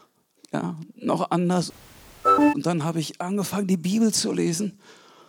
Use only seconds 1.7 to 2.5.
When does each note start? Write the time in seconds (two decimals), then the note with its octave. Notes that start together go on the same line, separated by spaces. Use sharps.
2.25 G2 E6
2.38 D4 A5